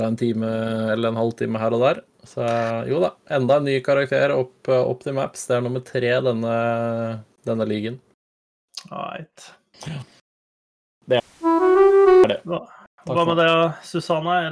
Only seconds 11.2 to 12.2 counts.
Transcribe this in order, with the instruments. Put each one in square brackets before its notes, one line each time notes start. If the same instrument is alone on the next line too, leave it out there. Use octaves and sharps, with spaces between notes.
[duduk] E4
F#4
G4
G4
F#4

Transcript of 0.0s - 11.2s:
av en time eller en halvtime her og der. Så jo da, enda en ny karakter opp, opp til Maps. Det er nummer tre denne, denne ligaen. Right. Det